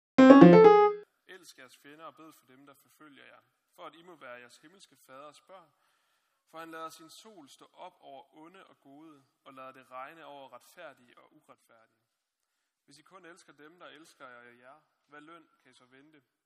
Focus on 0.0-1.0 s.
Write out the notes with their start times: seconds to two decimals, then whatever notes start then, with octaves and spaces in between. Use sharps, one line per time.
0.18 C4
0.30 C#4
0.41 F3
0.53 A4
0.64 G#4